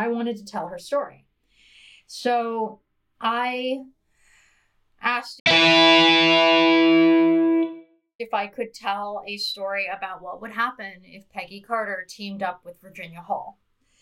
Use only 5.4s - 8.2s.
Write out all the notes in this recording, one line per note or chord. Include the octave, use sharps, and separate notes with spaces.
E4 B4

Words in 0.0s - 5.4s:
I wanted to tell her story. So I asked